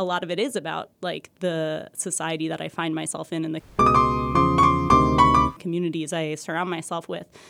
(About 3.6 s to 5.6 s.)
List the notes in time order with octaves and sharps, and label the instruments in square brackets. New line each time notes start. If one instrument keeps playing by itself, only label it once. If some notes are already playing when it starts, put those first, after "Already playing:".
[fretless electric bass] C#2 B2 G#3 [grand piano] D6
[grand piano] D#6
C6 D6
[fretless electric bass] E2 C#3 F3 [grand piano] C6 D6
[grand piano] C#6
C6 D6
[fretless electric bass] D2 C3 D#3 [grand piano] C6 D6
[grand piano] B5 C#6
D6